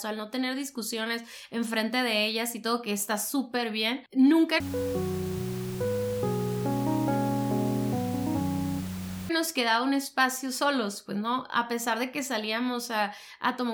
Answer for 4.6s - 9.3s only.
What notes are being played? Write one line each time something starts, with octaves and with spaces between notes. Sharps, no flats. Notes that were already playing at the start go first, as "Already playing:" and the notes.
Already playing: F#2 F#3 C#4
B4
F#2 D#3 F#3 F#4
B2 F#3
G#2 G#3 B4
B2 F#3 G#4
B2 G#3 C#4
D#4
B2 G#3 C#4
B2 G#3
G#2 F#3 B3
C#4
D#4
F#2 D#3 F#3 C#4
F#2 F#3